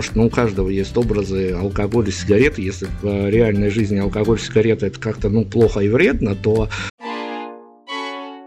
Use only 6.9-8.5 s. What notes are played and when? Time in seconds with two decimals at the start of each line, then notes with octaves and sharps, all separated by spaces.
7.02 A#3 D4 F4 G#4 A5 B5
7.89 C#4 F#4 A4 B5 C#6